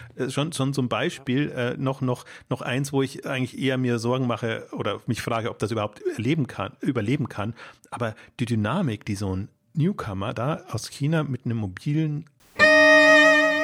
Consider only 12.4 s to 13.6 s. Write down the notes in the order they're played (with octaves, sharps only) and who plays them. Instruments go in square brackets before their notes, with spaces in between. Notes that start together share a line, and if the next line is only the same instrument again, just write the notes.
[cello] D4 D#5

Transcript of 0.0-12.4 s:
äh, schon, schon zum Beispiel äh, noch, noch, noch eins, wo ich eigentlich eher mir Sorgen mache oder mich frage, ob das überhaupt erleben kann, überleben kann. Aber die Dynamik, die so ein Newcomer da aus China mit einem mobilen